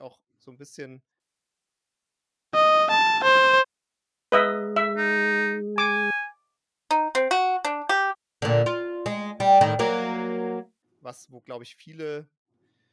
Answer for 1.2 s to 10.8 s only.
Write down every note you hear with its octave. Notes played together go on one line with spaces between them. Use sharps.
D#5
A5
C5
G#3 B4 D#5 E5
E5
D#4
G#5 D6
D#4
C4
F#4
D4
G4
A#2 D3
F4
G#3
G3
A2 D#3
F#3 A#3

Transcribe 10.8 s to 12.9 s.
was, wo, glaube ich, viele,